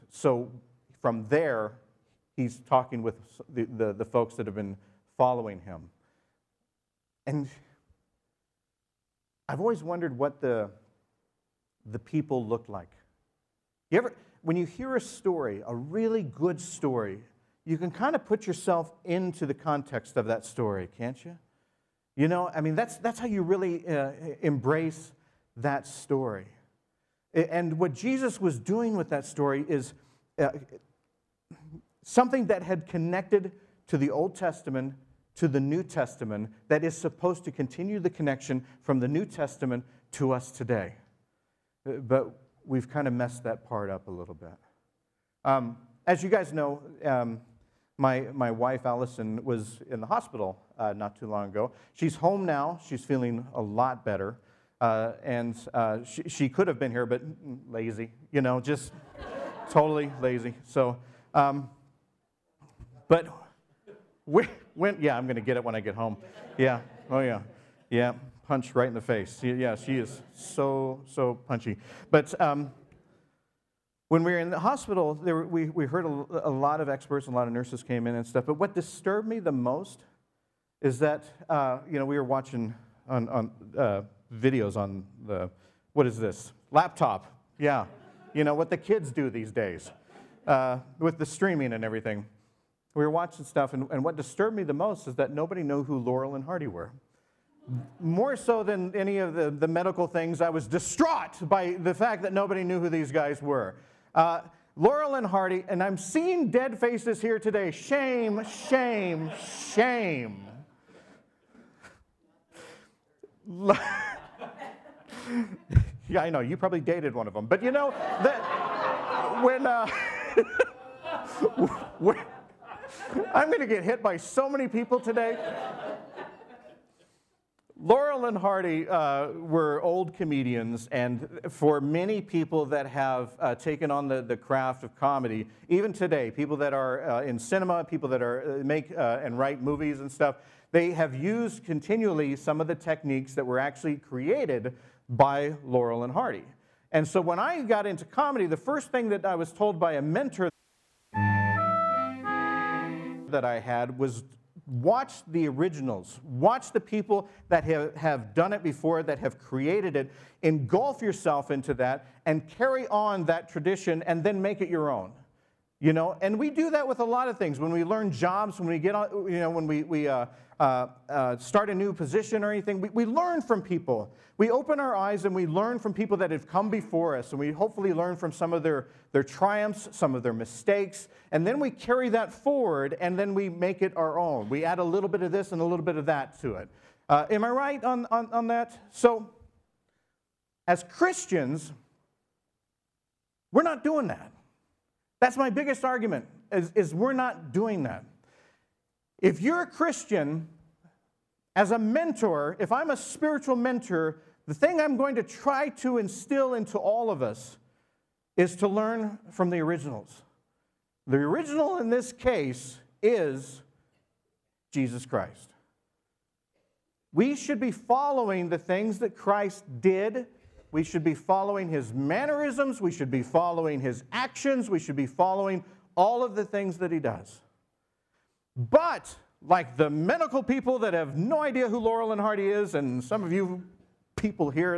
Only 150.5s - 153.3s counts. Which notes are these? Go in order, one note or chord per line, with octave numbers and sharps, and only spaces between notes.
G#2 F#3 A5
E5
C4
E3 C4 G#4